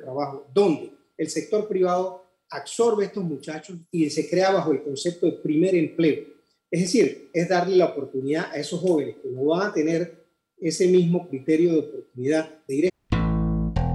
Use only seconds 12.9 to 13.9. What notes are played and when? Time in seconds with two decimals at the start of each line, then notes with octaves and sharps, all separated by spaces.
13.12 A1 A2 E3
13.76 E1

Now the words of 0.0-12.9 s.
trabajo, donde el sector privado absorbe a estos muchachos y se crea bajo el concepto de primer empleo. Es decir, es darle la oportunidad a esos jóvenes que no van a tener ese mismo criterio de oportunidad de ir a